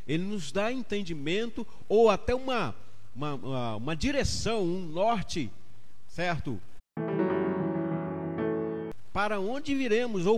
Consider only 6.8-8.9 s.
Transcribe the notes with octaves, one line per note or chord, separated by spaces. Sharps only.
E3 A3
E3 G3
F#3
F#2 G3
F#2
E3
E3
E3
F#2
E3
E3 A3